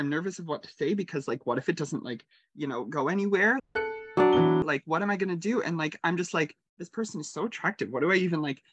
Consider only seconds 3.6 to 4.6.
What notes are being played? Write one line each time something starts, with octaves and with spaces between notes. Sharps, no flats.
A4 F#6 C#7
F#3 D4 D5
E3 B3 G7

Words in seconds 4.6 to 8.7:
Like what am I going to do? And like I'm just like this person is so attractive. What do I even like?